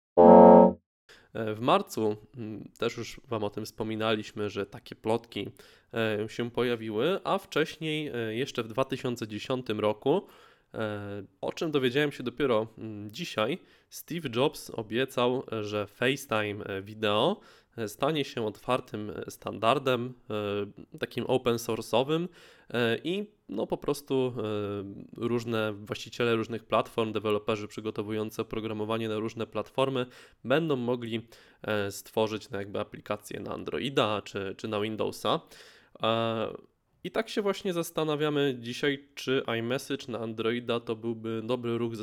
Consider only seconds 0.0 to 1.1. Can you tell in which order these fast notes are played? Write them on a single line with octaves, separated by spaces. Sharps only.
F2 A#3 F#3